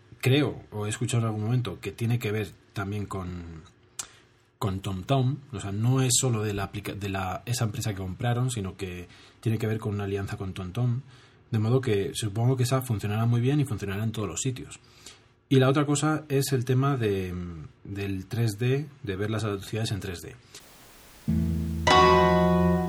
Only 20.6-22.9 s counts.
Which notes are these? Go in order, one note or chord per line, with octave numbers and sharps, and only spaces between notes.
E2 E3 A3
F3 F#4 D#5 B5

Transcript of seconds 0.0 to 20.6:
creo, o he escuchado en algún momento, que tiene que ver también con, con TomTom, o sea, no es solo de, la, de la, esa empresa que compraron, sino que tiene que ver con una alianza con TomTom, de modo que supongo que esa funcionará muy bien y funcionará en todos los sitios. Y la otra cosa es el tema de, del 3D, de ver las ciudades en 3D.